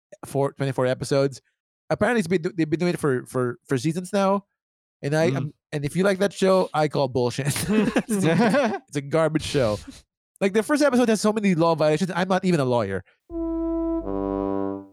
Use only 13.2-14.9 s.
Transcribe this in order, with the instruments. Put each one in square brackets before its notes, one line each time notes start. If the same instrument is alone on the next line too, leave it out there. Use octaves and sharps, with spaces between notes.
[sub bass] G1 [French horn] E4
[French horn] G2